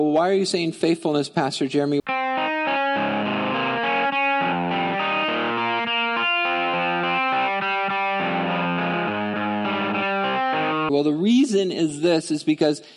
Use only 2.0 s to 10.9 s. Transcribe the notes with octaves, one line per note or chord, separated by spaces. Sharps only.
C4
D#4
C#4
G#2
C3
A#3
C#4
C#4
F2
G3
D#4
A#2
A#3
A#3
F4
C4
F3
C4
G3
G3
G3
F2
F3
G#3
G#2
G#2
G3
G3
C4
D#3